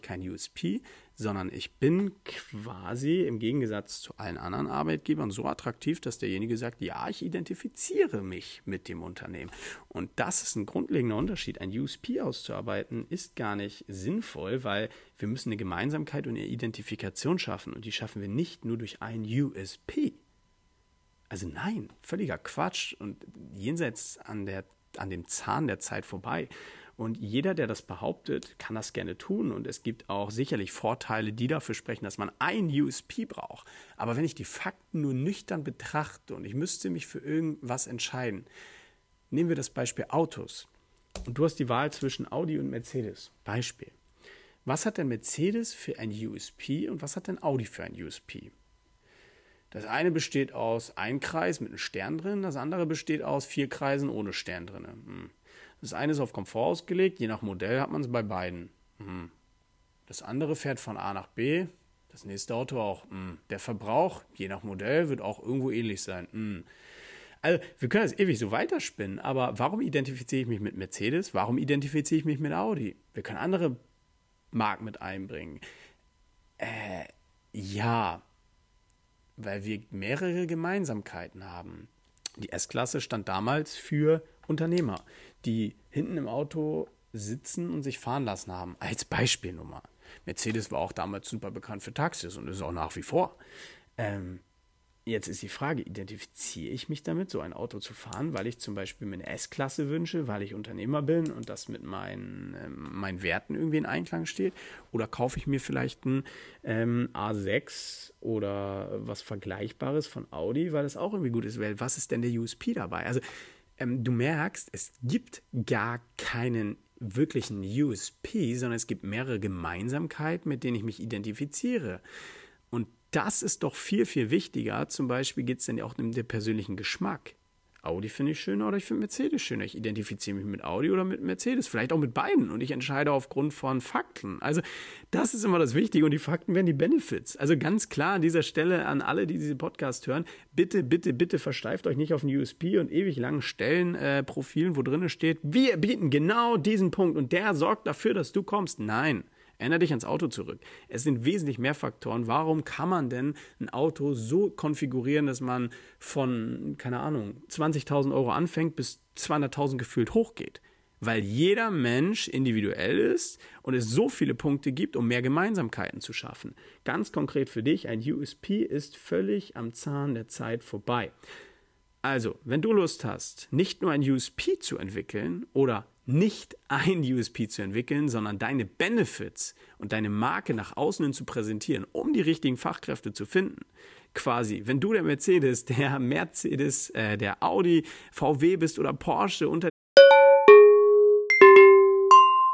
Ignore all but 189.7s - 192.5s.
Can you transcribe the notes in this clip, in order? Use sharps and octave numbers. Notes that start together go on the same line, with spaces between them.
C#5
A5
G#4
C7
G4
G4
C6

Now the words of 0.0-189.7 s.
kein USP, sondern ich bin quasi im Gegensatz zu allen anderen Arbeitgebern so attraktiv, dass derjenige sagt, ja, ich identifiziere mich mit dem Unternehmen. Und das ist ein grundlegender Unterschied. Ein USP auszuarbeiten ist gar nicht sinnvoll, weil wir müssen eine Gemeinsamkeit und eine Identifikation schaffen und die schaffen wir nicht nur durch ein USP. Also nein, völliger Quatsch und jenseits an, der, an dem Zahn der Zeit vorbei. Und jeder, der das behauptet, kann das gerne tun. Und es gibt auch sicherlich Vorteile, die dafür sprechen, dass man ein USP braucht. Aber wenn ich die Fakten nur nüchtern betrachte und ich müsste mich für irgendwas entscheiden, nehmen wir das Beispiel Autos. Und du hast die Wahl zwischen Audi und Mercedes. Beispiel. Was hat denn Mercedes für ein USP und was hat denn Audi für ein USP? Das eine besteht aus einem Kreis mit einem Stern drin, das andere besteht aus vier Kreisen ohne Stern drin. Hm. Das eine ist auf Komfort ausgelegt, je nach Modell hat man es bei beiden. Hm. Das andere fährt von A nach B, das nächste Auto auch. Hm. Der Verbrauch, je nach Modell, wird auch irgendwo ähnlich sein. Also, wir können das ewig so weiterspinnen, aber warum identifiziere ich mich mit Mercedes? Warum identifiziere ich mich mit Audi? Wir können andere Mark mit einbringen? Äh, ja, weil wir mehrere Gemeinsamkeiten haben. Die S-Klasse stand damals für Unternehmer, die hinten im Auto sitzen und sich fahren lassen haben. Als Beispielnummer. Mercedes war auch damals super bekannt für Taxis und ist auch nach wie vor. Ähm, Jetzt ist die Frage, identifiziere ich mich damit, so ein Auto zu fahren, weil ich zum Beispiel mir eine S-Klasse wünsche, weil ich Unternehmer bin und das mit meinen, äh, meinen Werten irgendwie in Einklang steht? Oder kaufe ich mir vielleicht ein ähm, A6 oder was Vergleichbares von Audi, weil das auch irgendwie gut ist? Weil was ist denn der USP dabei? Also ähm, du merkst, es gibt gar keinen wirklichen USP, sondern es gibt mehrere Gemeinsamkeiten, mit denen ich mich identifiziere. Und das ist doch viel, viel wichtiger. Zum Beispiel geht es dann ja auch um den persönlichen Geschmack. Audi finde ich schöner oder ich finde Mercedes schöner. Ich identifiziere mich mit Audi oder mit Mercedes, vielleicht auch mit beiden und ich entscheide aufgrund von Fakten. Also das ist immer das Wichtige und die Fakten werden die Benefits. Also ganz klar an dieser Stelle an alle, die diese Podcast hören, bitte, bitte, bitte versteift euch nicht auf ein USP und ewig langen Stellenprofilen, äh, wo drinnen steht, wir bieten genau diesen Punkt und der sorgt dafür, dass du kommst. Nein. Erinner dich ans Auto zurück. Es sind wesentlich mehr Faktoren. Warum kann man denn ein Auto so konfigurieren, dass man von, keine Ahnung, 20.000 Euro anfängt bis 200.000 gefühlt hochgeht? Weil jeder Mensch individuell ist und es so viele Punkte gibt, um mehr Gemeinsamkeiten zu schaffen. Ganz konkret für dich, ein USP ist völlig am Zahn der Zeit vorbei. Also, wenn du Lust hast, nicht nur ein USP zu entwickeln oder nicht ein USP zu entwickeln, sondern deine Benefits und deine Marke nach außen hin zu präsentieren, um die richtigen Fachkräfte zu finden. Quasi, wenn du der Mercedes, der Mercedes, äh, der Audi, VW bist oder Porsche unter